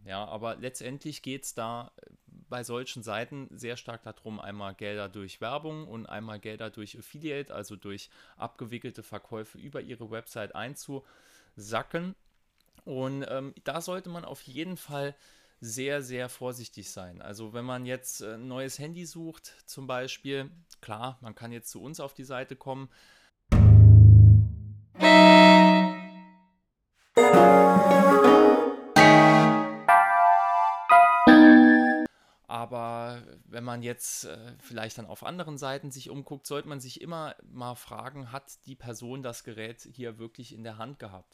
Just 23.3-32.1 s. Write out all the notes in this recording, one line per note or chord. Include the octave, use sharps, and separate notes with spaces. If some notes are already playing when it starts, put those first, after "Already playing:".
D#2 G#2
F#3 D#4 E5
B3 G#4 A#4 D5 F5
F#3 C#4 F4
G3
C#5
G#4
B3 C4 D#4
D#3 A3 D#4 G#4 C#5 G5 B6 C#7
F5 G5 A5 B5 D6
F5 B5 D#6
B3 D#4 G5 G#6 A6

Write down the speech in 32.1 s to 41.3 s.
aber wenn man jetzt äh, vielleicht dann auf anderen Seiten sich umguckt, sollte man sich immer mal fragen, hat die Person das Gerät hier wirklich in der Hand gehabt?